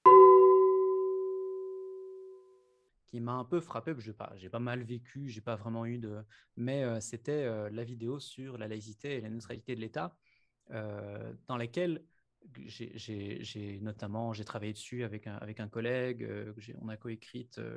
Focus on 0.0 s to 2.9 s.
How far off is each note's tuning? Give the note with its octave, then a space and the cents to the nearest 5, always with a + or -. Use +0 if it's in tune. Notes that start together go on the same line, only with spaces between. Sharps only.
F#4 +45 B4 +5 B5 +45